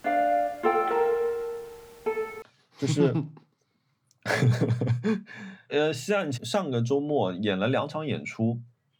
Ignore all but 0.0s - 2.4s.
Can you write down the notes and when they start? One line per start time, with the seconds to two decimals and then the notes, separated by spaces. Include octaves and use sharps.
0.04 D4 D5 F5
0.63 F4 A4 G5
0.90 A#4 A5
2.06 A4